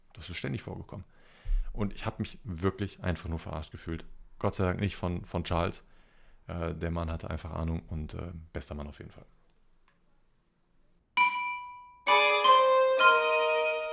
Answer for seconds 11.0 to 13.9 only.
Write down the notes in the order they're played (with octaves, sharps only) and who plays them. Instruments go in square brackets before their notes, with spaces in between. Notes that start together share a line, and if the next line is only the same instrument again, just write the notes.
[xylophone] B5 D7
[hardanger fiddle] G#4 D5 [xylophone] B5 C#7
[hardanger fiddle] C5 [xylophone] C6
[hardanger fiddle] A#4 D#5 [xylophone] C6 F6 D#7